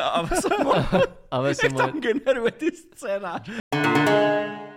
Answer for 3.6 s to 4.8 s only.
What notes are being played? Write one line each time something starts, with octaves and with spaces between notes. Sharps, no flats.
D3
A#2
D3
G#3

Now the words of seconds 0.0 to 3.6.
A Vesomo. A Vesomo. Jak tam generuje ty scénáře.